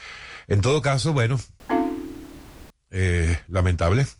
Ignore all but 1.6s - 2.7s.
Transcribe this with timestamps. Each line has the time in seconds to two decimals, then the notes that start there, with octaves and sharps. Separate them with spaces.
1.70 C4 C#4 D#4 F4 A4 F5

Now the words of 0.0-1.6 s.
En todo caso, bueno,